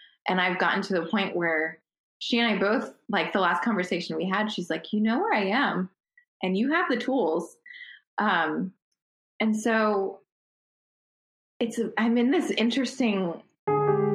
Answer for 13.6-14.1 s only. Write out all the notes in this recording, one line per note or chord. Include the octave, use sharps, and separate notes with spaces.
D3 G#4
G#3 G4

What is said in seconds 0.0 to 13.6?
And I've gotten to the point where she and I both, like the last conversation we had, she's like, you know where I am and you have the tools. Um, and so it's, I'm in this interesting